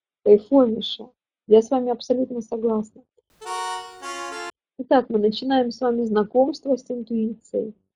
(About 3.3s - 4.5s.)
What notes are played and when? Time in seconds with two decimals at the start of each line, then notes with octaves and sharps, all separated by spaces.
3.41 A4
3.45 F#4 A#4
4.02 C#4 F4
4.31 F4 A4